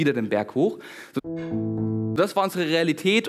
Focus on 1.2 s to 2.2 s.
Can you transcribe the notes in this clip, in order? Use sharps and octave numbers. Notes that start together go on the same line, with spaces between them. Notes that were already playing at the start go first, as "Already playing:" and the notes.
E3
A2
A2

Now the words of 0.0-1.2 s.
wieder den Berg hoch. So,